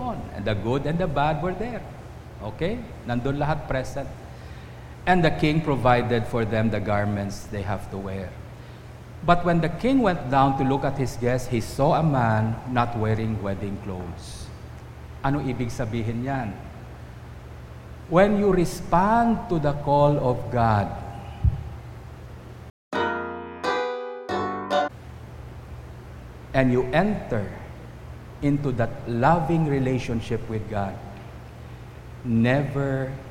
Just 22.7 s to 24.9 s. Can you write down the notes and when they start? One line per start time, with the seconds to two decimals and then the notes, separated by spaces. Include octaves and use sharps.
22.93 F2 G#3 A#3 A#4 B5 F#6
23.64 B3 G4 G#4 B4 G#5
24.29 G1 F#4 A4
24.71 D4 F4 F#5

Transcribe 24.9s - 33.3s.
and you enter into that loving relationship with God, never